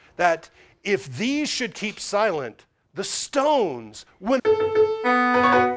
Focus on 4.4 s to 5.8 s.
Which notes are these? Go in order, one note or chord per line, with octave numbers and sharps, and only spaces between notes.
A4
A4
A4
B3
B4
C#5
F#4 B4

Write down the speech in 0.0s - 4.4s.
that if these should keep silent, the stones would